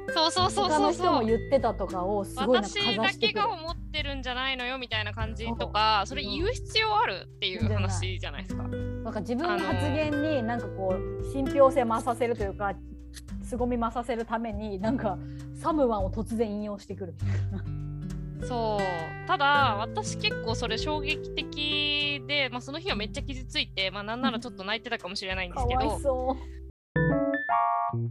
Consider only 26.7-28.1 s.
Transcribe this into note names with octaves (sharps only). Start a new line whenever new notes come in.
B1 D3 E3 B4 A6
C#4 D4 C#5 E5
A6
F5 G#5 A#5 C#6 D6
A#2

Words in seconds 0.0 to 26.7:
そうそうそう他の人もそうそう言ってたとかをすごい私だけが思ってるんじゃないのよみたいな感じとかそれ言う必要あるっていう話じゃないですか。なんか自分の発言になんかこう信憑性増させるというか凄み増させるためになんかサムワンを突然引用してくるそう。ただ私結構それ衝撃的で、まあ、その日はめっちゃ傷ついて、まあ、なんならちょっと泣いてたかもしれないんですけど、そ